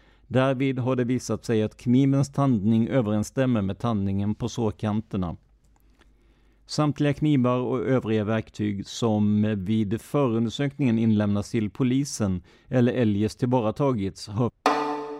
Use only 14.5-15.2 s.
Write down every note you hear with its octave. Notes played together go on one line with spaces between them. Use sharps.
D3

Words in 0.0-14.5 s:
Därvid har det visat sig att knivens tandning överensstämmer med tandningen på sårkanterna. Samtliga knivar och övriga verktyg som vid förundersökningen inlämnas till polisen eller eljest tillvaratagits har